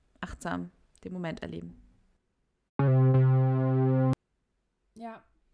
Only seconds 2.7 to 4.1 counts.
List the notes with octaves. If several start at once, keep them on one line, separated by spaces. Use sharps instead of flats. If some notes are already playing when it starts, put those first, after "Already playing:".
C#3
C3
C3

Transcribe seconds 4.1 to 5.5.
Ja.